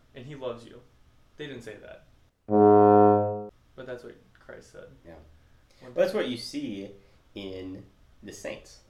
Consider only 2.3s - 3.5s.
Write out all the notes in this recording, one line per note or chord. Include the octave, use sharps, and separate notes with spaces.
G#2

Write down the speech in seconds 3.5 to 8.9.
but that's what Christ said. Yeah. But that's what you see in the saints.